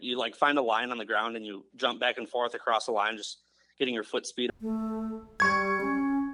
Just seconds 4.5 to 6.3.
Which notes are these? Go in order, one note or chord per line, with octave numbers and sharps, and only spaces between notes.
A3
G3 C#6 G#6
C#4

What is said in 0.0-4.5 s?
you like find a line on the ground and you jump back and forth across the line, just getting your foot speed